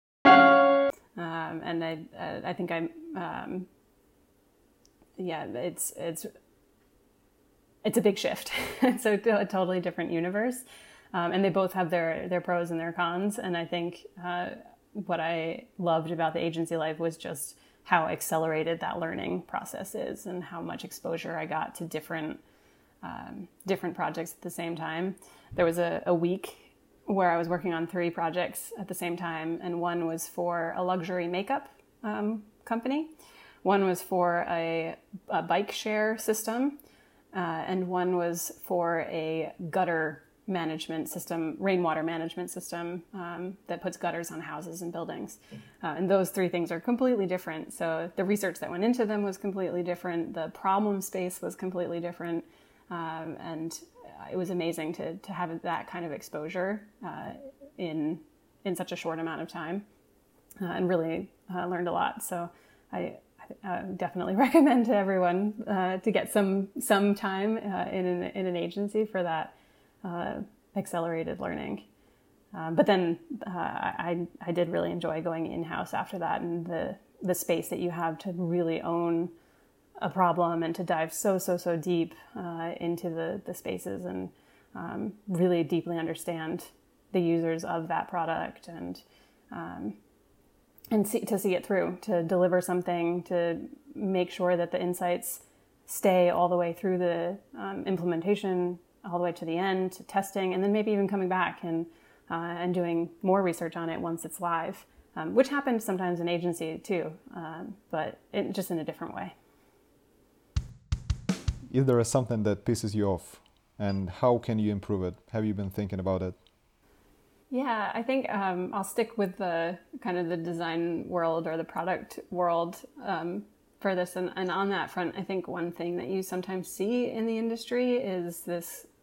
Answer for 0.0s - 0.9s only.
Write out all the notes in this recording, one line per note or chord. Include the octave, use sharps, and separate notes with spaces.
C#4 C#5 F5 F#5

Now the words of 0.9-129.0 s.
Um, and I, uh, I think I'm, um, yeah, it's, it's, it's a big shift. it's a, a, totally different universe. Um, and they both have their, their pros and their cons. And I think uh, what I loved about the agency life was just how accelerated that learning process is and how much exposure I got to different um, different projects at the same time. There was a, a, week where I was working on three projects at the same time, and one was for a luxury makeup um, company, one was for a, a bike share system, uh, and one was for a gutter management system, rainwater management system um, that puts gutters on houses and buildings. Uh, and those three things are completely different. So the research that went into them was completely different. The problem space was completely different. Um, and it was amazing to, to have that kind of exposure uh, in, in such a short amount of time uh, and really uh, learned a lot. So I, uh, definitely recommend to everyone uh, to get some some time uh, in an, in an agency for that uh, accelerated learning. Um, but then uh, I, I did really enjoy going in house after that and the, the space that you have to really own a problem and to dive so, so, so deep uh, into the, the spaces and um, really deeply understand the users of that product and um, and see, to see it through, to deliver something, to make sure that the insights stay all the way through the um, implementation all the way to the end to testing, and then maybe even coming back and uh, and doing more research on it once it's live, um, which happens sometimes in agency too, um, but it, just in a different way. Is there something that pisses you off, and how can you improve it? Have you been thinking about it? Yeah, I think um, I'll stick with the kind of the design world or the product world um, for this. And, and on that front, I think one thing that you sometimes see in the industry is this